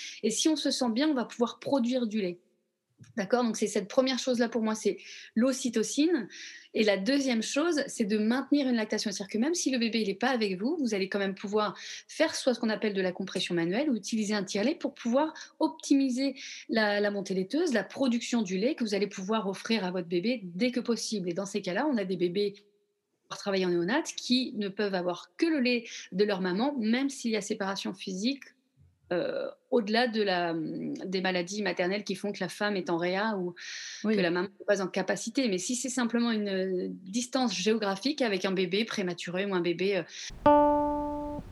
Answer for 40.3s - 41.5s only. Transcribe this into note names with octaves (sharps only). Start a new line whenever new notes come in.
D4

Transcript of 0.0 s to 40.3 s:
Et si on se sent bien, on va pouvoir produire du lait. D'accord? Donc c'est cette première chose-là pour moi, c'est l'ocytocine. Et la deuxième chose, c'est de maintenir une lactation. C'est-à-dire que même si le bébé n'est pas avec vous, vous allez quand même pouvoir faire soit ce qu'on appelle de la compression manuelle ou utiliser un tire-lait pour pouvoir optimiser la, montée laiteuse, la production du lait que vous allez pouvoir offrir à votre bébé dès que possible. Et dans ces cas-là, on a des bébés travailler en néonat qui ne peuvent avoir que le lait de leur maman, même s'il y a séparation physique euh, au-delà de la, des maladies maternelles qui font que la femme est en réa ou que la maman n'est pas en capacité. Mais si c'est simplement une distance géographique avec un bébé prématuré ou un bébé euh,